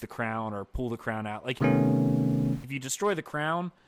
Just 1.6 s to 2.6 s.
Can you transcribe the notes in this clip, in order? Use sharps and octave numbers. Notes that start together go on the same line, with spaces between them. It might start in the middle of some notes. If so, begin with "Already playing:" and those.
C3 D#3 A3 B3 C#4